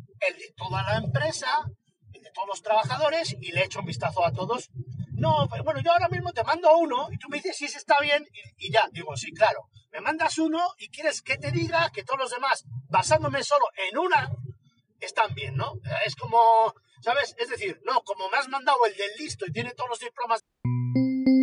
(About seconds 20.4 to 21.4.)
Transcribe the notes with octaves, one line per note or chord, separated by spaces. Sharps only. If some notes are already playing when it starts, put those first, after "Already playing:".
B2
C4
C4